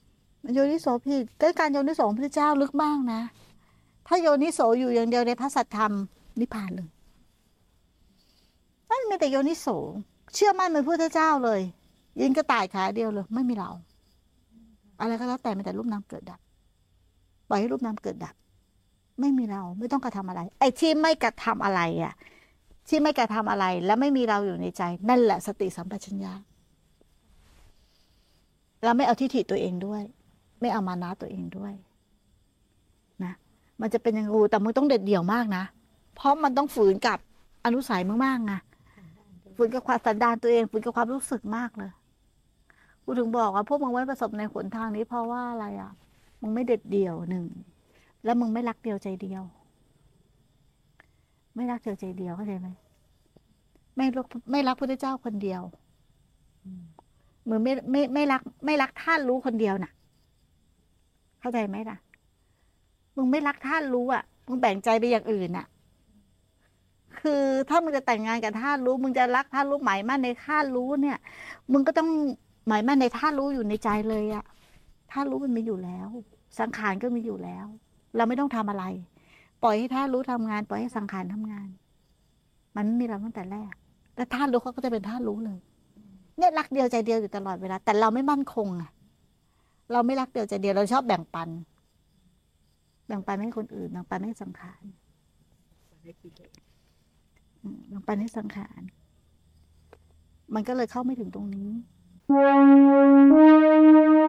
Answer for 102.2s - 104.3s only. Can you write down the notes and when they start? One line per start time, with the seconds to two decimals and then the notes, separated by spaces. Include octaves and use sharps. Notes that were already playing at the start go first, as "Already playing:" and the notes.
102.29 C#4
103.30 D#4